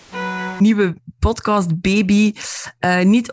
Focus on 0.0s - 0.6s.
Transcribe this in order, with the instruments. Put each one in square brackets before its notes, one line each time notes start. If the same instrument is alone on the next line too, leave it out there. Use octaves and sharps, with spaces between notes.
[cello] F#3 [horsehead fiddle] B4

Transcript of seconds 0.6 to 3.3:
nieuwe podcast Baby uh, niet